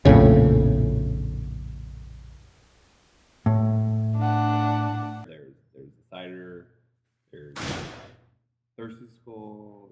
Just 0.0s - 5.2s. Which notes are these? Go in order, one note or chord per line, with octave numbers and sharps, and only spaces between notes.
A#1 F2 A2 C#3
A2
D4 F#5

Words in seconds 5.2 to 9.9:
There's there's the cider. There's Thirsty Skull.